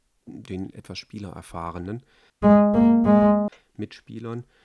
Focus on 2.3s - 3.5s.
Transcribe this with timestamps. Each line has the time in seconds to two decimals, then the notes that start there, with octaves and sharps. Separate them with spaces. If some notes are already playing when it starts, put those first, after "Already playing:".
2.43 G#3
2.74 A#3
3.05 G#3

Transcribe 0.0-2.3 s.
den etwas spielererfahrenen